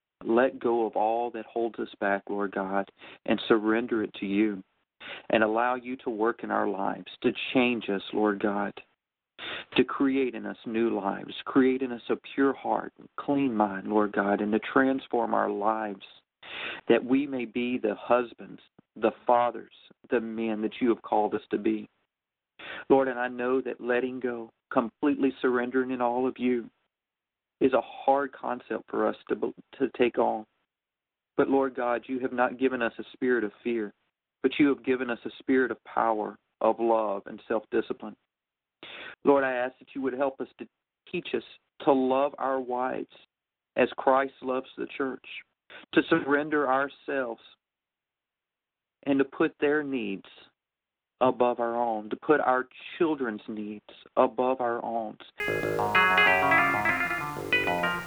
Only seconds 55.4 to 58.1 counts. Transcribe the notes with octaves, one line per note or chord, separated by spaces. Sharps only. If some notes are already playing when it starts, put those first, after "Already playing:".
Already playing: G#4
G#1
G#1
G#2
F#3 G#4
F#2
G#4
F#2 G4
C#3
E4
G3 F4
G#2
E4
C4 F4
F4
E3
F4
D3
G1
G1 B4
F2 B4
F3 A#4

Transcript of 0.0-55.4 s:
let go of all that holds us back, Lord God, and surrender it to you. And allow you to work in our lives, to change us, Lord God, to create in us new lives, create in us a pure heart, clean mind, Lord God, and to transform our lives that we may be the husbands, the fathers, the men that you have called us to be. Lord, and I know that letting go, completely surrendering in all of you, is a hard concept for us to, to take on. But Lord God, you have not given us a spirit of fear, but you have given us a spirit of power, of love, and self discipline. Lord, I ask that you would help us to teach us to love our wives as Christ loves the church, to surrender ourselves and to put their needs above our own, to put our children's needs above our own,